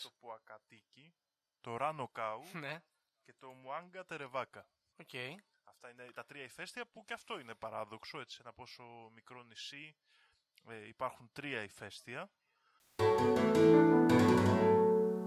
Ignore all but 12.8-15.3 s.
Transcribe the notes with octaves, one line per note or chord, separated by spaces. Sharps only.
A2 F#4
C#3 B3
E3 A3
D3 E3
D4
B3
B2 B3
A2
B2 F#3
G#2
A2 A3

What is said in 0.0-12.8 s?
το Πουακατίκι, το Ράνο Κάου ναι, και το Μουάγκα Τερεβάκα. οκ. Αυτά είναι τα τρία ηφαίστεια που και αυτό είναι παράδοξο, έτσι, σε ένα τόσο μικρό νησί ε, υπάρχουν τρία ηφαίστεια,